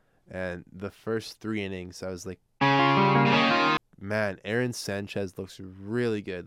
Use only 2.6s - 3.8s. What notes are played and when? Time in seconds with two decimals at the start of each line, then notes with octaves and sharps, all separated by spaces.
2.61 C#3 C#4
2.79 F4
2.97 G3
3.15 A#3
3.26 C#3
3.33 D#3 C#4
3.51 F4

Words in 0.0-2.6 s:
and the first three innings, I was like,